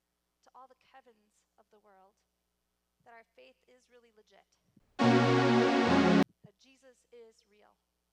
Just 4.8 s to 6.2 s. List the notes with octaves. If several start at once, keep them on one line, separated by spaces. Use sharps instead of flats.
B2 A#3 C#4 F#4
F2 F3 G#3 C#4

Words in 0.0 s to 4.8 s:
to all the Kevins of the world that our faith is really legit,